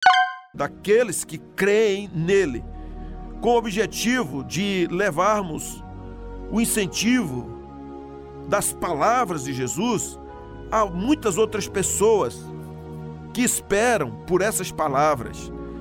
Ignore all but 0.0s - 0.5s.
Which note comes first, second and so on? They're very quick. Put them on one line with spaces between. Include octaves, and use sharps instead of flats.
F#6 F#5 C6 G6